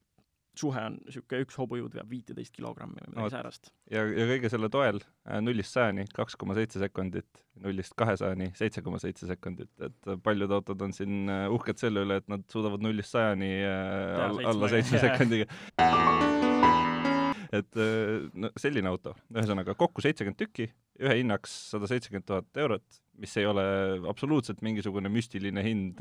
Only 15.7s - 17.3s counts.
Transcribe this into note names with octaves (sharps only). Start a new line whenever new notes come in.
E2 F#5
D6
E2
C#6
D4
B3
E2 B5
E2
C#4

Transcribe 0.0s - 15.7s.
suhe on niisugune, üks hobujõud veab viiteist kilogrammi või midagi säärast. ja, ja kõige selle toel äh, nullist sajani kaks koma seitse sekundit, nullist kahesajani seitse koma seitse sekundit, et paljud autod on siin äh, uhked selle üle, et nad suudavad nullist sajani äh, all, alla seitsme sekundiga.